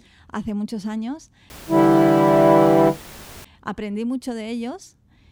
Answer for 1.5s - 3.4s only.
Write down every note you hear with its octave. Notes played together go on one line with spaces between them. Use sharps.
D3 E3 G3 E4